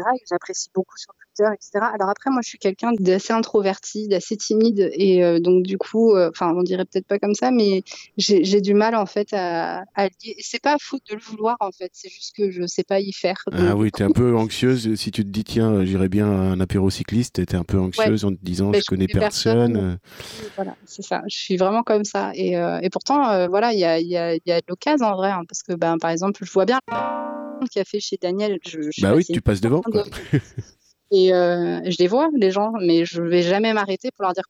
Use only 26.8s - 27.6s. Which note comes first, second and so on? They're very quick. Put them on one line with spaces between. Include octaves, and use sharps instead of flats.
A#4 A#3 D4 C4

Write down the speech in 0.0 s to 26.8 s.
et que j'apprécie beaucoup sur Twitter, etc. Alors après, moi, je suis quelqu'un d'assez introverti, d'assez timide, et euh, donc du coup, euh, enfin, on dirait peut-être pas comme ça, mais j'ai du mal en fait à, à lier. C'est pas faute de le vouloir en fait, c'est juste que je sais pas y faire. ah oui, t'es un peu anxieuse. Si tu te dis tiens, j'irais bien à un apéro cycliste, t'es un peu anxieuse en te disant je, connais personne. Voilà, c'est ça. Je suis vraiment comme ça, et, euh, et pourtant, voilà, il y a, y, a, y a de l'occasion en vrai, hein, parce que ben par exemple, je vois bien